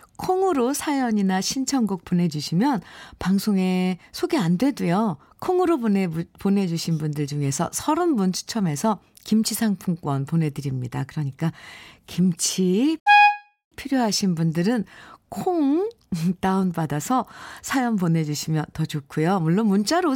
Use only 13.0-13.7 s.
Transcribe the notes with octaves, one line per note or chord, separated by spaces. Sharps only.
G#5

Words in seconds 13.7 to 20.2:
필요하신 분들은 콩 다운받아서 사연 보내주시면 더 좋고요. 물론 문자로